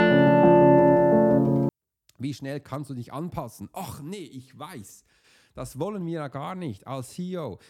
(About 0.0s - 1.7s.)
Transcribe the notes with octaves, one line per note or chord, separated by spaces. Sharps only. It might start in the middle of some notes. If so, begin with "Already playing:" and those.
Already playing: F3 A3 D4
C#3
F3
F3
C#3
C#3
C#3
A3
C#3
C#3